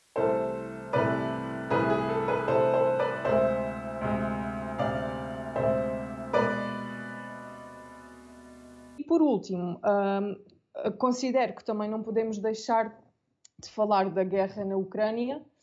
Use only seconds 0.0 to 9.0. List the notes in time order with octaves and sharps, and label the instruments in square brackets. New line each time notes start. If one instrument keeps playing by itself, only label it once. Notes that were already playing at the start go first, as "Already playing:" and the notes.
[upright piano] C2 C3 E3 A3 A4 C5
C2 C3 E3 A3 B4 D5
C2 C3 E3 A3 G#4 B4
G#4
A4
G#4 B4
C2 C3 E3 A3 A4 C5
A4 C5
B4 D5
D2 C3 G#3 C5 E5
D2 C3 G#3
D2 C3 G#3 D5 F5
D2 C3 G#3 C5 E5
B2 G#3 B4 D5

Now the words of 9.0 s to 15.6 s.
por último, hum, considero que também não podemos deixar de falar da guerra na Ucrânia,